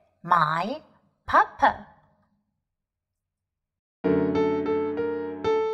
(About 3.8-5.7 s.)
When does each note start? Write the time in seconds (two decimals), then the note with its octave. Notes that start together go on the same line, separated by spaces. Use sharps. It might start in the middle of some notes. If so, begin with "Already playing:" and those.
4.04 F#2 D3 A3 A#4
4.35 A4
4.66 A4
4.97 A#4
5.44 A4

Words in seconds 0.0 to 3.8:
my papa.